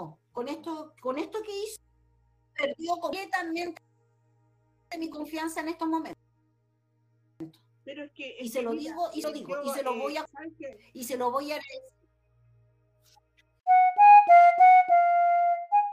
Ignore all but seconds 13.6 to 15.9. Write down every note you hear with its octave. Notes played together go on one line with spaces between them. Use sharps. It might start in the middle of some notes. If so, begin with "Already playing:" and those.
F#5
G#5
F5
F#5
F5
G#5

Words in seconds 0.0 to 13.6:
con esto, con esto que hizo, perdió completamente mi confianza en estos momentos. Pero es que. y se lo digo, y se lo digo, y se lo voy a. Y se lo voy a